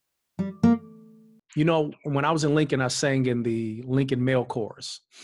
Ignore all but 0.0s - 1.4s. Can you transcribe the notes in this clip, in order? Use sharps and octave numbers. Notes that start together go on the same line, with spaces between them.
G3
A#3